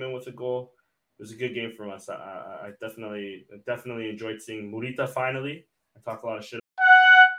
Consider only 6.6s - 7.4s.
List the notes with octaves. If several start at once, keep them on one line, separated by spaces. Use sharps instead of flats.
F#5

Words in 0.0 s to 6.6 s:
in with a goal. It was a good game from us. I, I, I definitely definitely enjoyed seeing Morita finally. I talk a lot of shit